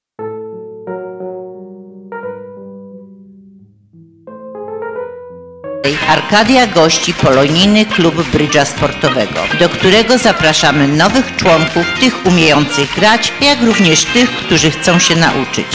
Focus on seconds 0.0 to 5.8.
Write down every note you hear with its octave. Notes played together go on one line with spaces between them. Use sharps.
A2 A4
F#3
F#3 A#4
F#3
G3
G3
A#4
G#2 B4
G3
F#3
D#2
G#2
E3
A3 C5
G#4
G2
A4
A#4
F2 B4
F2
D#3 C#5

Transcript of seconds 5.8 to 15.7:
Arkadia gości polonijny klub brydża sportowego, do którego zapraszamy nowych członków, tych umiejących grać, jak również tych, którzy chcą się nauczyć.